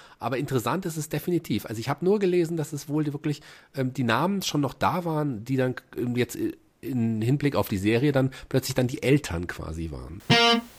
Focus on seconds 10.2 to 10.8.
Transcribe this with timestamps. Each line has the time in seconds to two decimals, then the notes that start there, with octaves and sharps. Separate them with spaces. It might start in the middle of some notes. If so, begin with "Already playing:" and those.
10.31 A#3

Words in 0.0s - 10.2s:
Aber interessant ist es definitiv. Also ich habe nur gelesen, dass es wohl wirklich ähm, die Namen schon noch da waren, die dann ähm, jetzt äh, in Hinblick auf die Serie dann plötzlich dann die Eltern quasi waren.